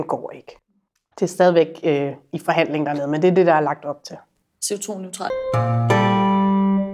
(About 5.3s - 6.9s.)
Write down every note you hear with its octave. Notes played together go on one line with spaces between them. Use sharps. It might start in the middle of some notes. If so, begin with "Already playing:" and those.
Already playing: C5
A#2
G3 A4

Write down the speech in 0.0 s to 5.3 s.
går ikke. Det er stadigvæk øh, i forhandling dernede, men det er det, der er lagt op til. CO2-neutral,